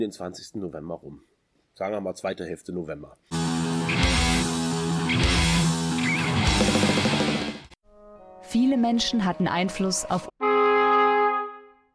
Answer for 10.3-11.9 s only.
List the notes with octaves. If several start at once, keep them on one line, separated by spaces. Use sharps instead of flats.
C4 G#4